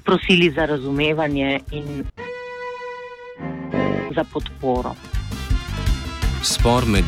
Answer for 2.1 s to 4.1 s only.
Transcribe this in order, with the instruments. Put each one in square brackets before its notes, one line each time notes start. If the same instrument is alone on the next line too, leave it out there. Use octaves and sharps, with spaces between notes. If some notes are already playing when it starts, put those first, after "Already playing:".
[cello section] B4
D#2 F3 C4
[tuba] G1 [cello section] C4 E4 G#4